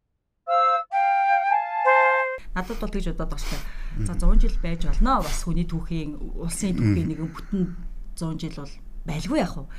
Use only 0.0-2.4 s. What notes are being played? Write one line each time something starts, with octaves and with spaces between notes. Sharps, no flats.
C5 F5 E6
F5 G5
F5 G#5 A5
C5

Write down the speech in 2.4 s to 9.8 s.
надад бол тэгж байгаа шүү дээ. За 100 жил байж болно. Бас хүний түүхийн улсын түүхийн нэгэн бүтэн 100 жил бол байлгүй яах вэ?